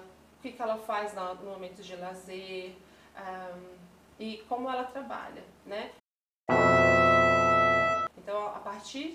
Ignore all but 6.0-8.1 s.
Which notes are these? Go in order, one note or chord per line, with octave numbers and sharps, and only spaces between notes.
F2 B2 E5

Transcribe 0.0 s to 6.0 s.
o que, que ela faz no momento de lazer, um, e como ela trabalha, né?